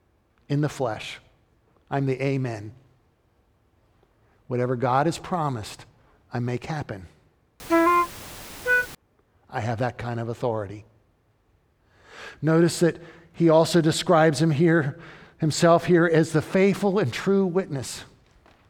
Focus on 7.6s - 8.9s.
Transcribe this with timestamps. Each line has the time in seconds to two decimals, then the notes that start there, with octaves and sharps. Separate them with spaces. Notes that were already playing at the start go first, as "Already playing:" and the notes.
7.70 E4
7.86 F4
8.65 B4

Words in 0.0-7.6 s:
in the flesh. I'm the Amen. Whatever God has promised, I make happen.